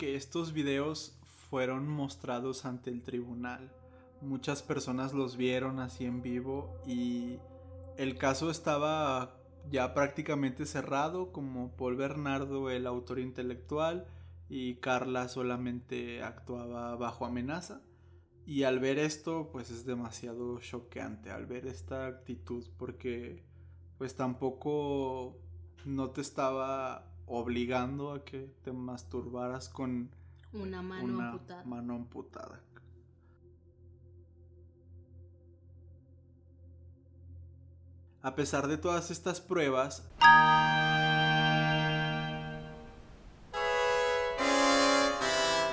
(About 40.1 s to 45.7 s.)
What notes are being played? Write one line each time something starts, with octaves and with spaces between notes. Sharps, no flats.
D#3 A#3 G5 A#5 D#6 G#6
G#4 B4 C#5 E5
C4 C#4 F4 G#4 D5
C3 E3 E4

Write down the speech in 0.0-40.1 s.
que estos videos fueron mostrados ante el tribunal. Muchas personas los vieron así en vivo y el caso estaba ya prácticamente cerrado como Paul Bernardo el autor intelectual y Carla solamente actuaba bajo amenaza. Y al ver esto, pues es demasiado choqueante al ver esta actitud porque pues tampoco no te estaba obligando a que te masturbaras con una mano amputada. Mano amputada. A pesar de todas estas pruebas,